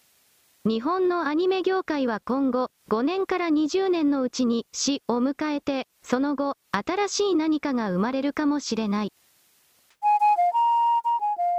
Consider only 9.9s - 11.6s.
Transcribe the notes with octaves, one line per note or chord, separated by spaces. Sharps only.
G#5
G#5
F5
A#5
A#5
G#5
F5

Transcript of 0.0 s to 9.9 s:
日本のアニメ業界は今後、5年から20年のうちに死を迎えて、その後、新しい何かが生まれるかもしれない。